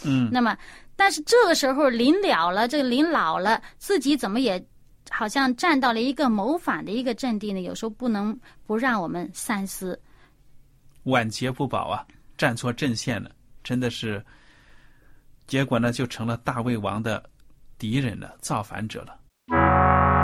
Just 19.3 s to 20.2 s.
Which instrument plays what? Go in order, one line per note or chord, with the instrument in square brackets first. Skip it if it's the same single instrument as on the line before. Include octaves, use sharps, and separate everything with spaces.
[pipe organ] E2 C#3 F#3 E4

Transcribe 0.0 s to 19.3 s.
嗯那么，但是这个时候临了了，这个临老了，自己怎么也好像站到了一个谋反的一个阵地呢？有时候不能不让我们三思。晚节不保啊，站错阵线了，真的是，结果呢就成了大卫王的敌人了，造反者了。